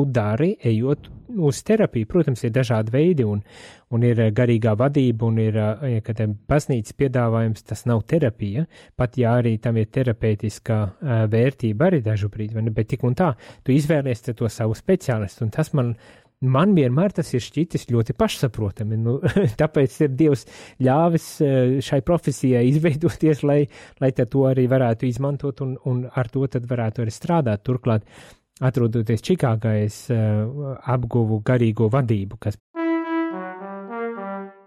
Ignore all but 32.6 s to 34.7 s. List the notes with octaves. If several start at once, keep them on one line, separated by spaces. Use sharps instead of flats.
E4
E4
F#3
G3
A#3
G3